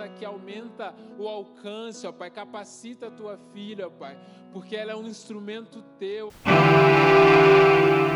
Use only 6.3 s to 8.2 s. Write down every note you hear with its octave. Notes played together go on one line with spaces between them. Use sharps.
D3 E3 F4 G4